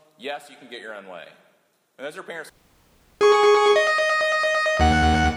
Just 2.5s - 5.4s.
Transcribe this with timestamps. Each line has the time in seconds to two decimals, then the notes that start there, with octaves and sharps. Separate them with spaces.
3.21 G#4 C#6
3.76 D#5
4.80 D#2 F#5